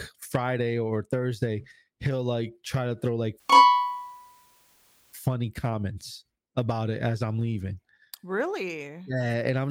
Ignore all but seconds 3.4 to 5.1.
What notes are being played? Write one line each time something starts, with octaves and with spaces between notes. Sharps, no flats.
B5 C#6